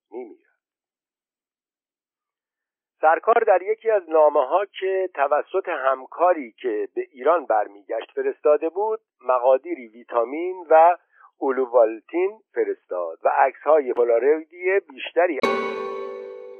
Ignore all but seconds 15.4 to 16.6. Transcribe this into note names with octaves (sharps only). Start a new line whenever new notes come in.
G4 A4 B4 C#5